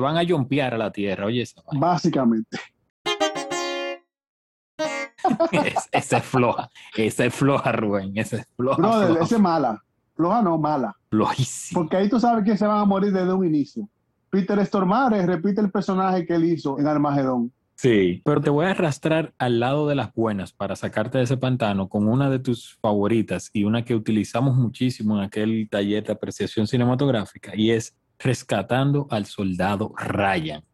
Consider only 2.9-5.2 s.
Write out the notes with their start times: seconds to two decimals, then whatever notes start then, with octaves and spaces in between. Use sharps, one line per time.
3.06 F4 G#4
3.20 D#4 G4
3.35 C#4 F4
3.50 C#4 F4
4.79 D#4
4.84 A#3 C#4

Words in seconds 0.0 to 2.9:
Van a jumpear a la Tierra. Oye, esa básicamente.